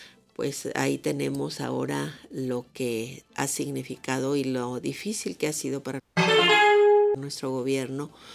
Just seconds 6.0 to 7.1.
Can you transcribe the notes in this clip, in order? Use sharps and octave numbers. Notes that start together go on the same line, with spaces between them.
F3
A4
F4
G#4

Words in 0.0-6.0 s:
pues ahí tenemos ahora lo que ha significado y lo difícil que ha sido para